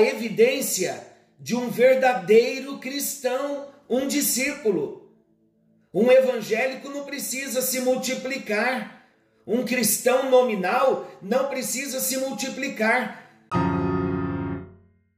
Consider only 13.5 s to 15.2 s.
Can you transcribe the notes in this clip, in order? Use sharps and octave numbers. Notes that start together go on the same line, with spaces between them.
D1 F#2 F3 A#5 D#6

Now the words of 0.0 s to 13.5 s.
evidência de um verdadeiro cristão, um discípulo. Um evangélico não precisa se multiplicar. Um cristão nominal não precisa se multiplicar,